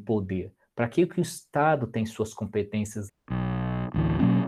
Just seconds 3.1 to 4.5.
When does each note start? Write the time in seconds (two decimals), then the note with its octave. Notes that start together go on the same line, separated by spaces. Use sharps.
3.30 B1
3.94 A1 D2 E3
4.20 B2 F#3 A#3 C#4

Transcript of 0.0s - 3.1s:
poder, para que, que o Estado tem suas competências